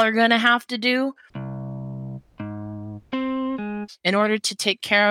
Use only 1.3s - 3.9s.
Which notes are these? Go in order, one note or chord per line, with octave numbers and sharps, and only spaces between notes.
C2
G#2
C4
G#3